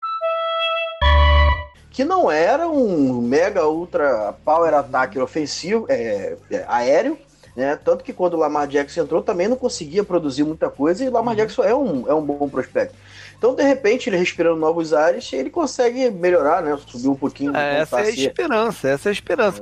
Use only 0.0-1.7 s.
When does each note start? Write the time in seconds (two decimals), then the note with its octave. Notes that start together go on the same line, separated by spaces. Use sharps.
0.02 E6
0.21 E5
1.02 D2 D5 B5 C#6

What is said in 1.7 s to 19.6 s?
que não era um mega ultra power ataque ofensivo, é, é, aéreo, né? Tanto que quando o Lamar Jackson entrou também não conseguia produzir muita coisa e o Lamar uhum. Jackson é um, é um bom prospecto. Então, de repente, ele respirando novos ares, ele consegue melhorar, né? Subir um pouquinho. É, essa é a esperança, essa é a esperança.